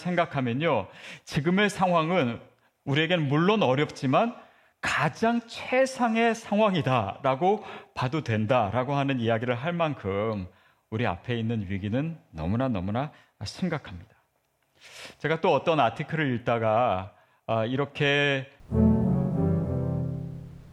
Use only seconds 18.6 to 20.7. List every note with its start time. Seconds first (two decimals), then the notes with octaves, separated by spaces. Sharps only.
18.71 E2 B2 F#3 A3
19.03 D#2 C#3 F#3
19.34 F#2 C#3 E3 G3
19.66 F2 C3 E3 G3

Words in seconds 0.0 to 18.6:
생각하면요, 지금의 상황은 우리에게는 물론 어렵지만 가장 최상의 상황이다라고 봐도 된다라고 하는 이야기를 할 만큼 우리 앞에 있는 위기는 너무나 너무나 심각합니다. 제가 또 어떤 아티클을 읽다가 아, 이렇게